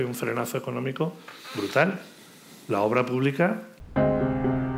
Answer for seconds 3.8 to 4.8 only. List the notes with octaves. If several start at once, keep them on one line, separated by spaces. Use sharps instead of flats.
D2 G#3 C4
C3
C3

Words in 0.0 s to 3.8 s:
un frenazo económico brutal. La obra pública